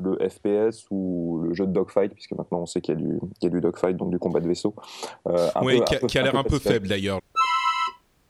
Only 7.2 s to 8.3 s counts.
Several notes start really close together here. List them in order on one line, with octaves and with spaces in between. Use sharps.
E6 C6 B5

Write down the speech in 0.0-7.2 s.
le, FPS ou le jeu de dogfight, puisque maintenant on sait qu'il y a du y a du dogfight, donc du combat de vaisseau. Euh, oui, qui a, l'air un peu, faible d'ailleurs.